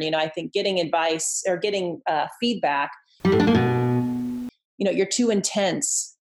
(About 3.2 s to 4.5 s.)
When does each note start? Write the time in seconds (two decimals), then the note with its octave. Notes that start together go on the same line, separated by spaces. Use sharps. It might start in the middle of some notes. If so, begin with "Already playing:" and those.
3.25 G3
3.32 A2
3.40 D4
3.47 A#3
3.55 B2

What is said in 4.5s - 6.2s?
you know, you're too intense.